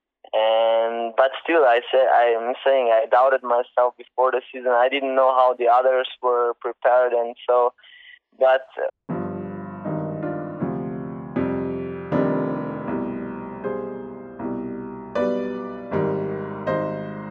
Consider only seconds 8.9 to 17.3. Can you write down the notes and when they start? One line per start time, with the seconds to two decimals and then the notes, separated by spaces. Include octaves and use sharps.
9.09 G1 G2 F3
9.84 G#1 G2 D#3 D#4
10.23 D4 F4
10.60 D2 C3 F3
11.36 F2 C3 G3
12.12 F1 F2 C3 D#3 G3 D4
12.88 C2 B2 G3
13.63 B1 B2 G3 G#4 C5
14.39 C2 B2 G3
15.15 B1 B2 G3 B4 D5
15.91 G#1 G#2 D#3 G3
16.67 G#1 G#2 G3 C5 D#5